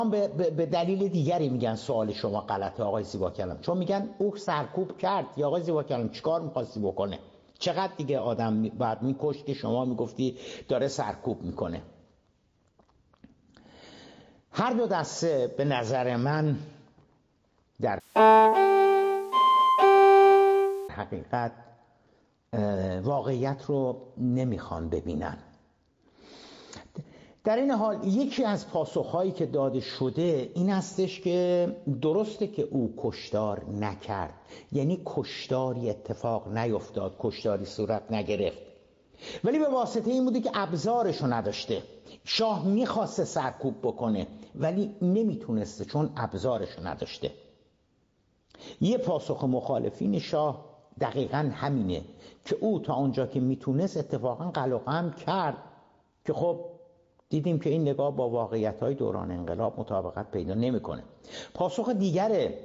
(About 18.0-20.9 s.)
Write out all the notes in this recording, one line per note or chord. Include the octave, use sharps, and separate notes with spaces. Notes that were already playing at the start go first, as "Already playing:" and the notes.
A3
G4
C6
G4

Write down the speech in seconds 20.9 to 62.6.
حقیقت واقعیت رو نمی‌خوان ببینن. در این حال یکی از پاسخهایی که داده شده این هستش که درسته که او کشتار نکرد. یعنی کشتاری اتفاق نیفتاد کشتاری صورت نگرفت. ولی به واسطه این بوده که ابزارشو نداشته شاه می‌خواسته سرکوب بکنه ولی نمی‌تونسته چون ابزارشو نداشته یه پاسخ مخالفین شاه دقیقا همینه که او تا اونجا که می‌تونست اتفاقا قلقه هم کرد که خب دیدیم که این نگاه با واقعیت های دوران انقلاب مطابقت پیدا نمی‌کنه. پاسخ دیگر